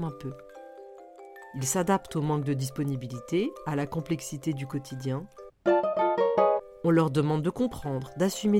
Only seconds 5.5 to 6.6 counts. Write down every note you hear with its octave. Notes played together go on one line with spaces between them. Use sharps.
F4 D5 A5
D#5
F4 A4 D#5
A#4 C#5
G#4 B4 C#5 D#5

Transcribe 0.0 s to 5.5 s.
un peu. Ils s'adaptent au manque de disponibilité, à la complexité du quotidien.